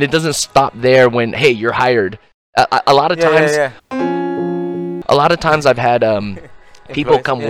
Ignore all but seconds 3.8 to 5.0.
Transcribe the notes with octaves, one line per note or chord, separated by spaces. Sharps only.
C4
F3 C#4
F3
F3